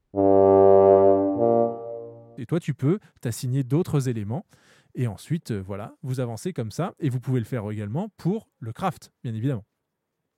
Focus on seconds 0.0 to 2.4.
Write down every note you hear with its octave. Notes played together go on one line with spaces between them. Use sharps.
G2
A#2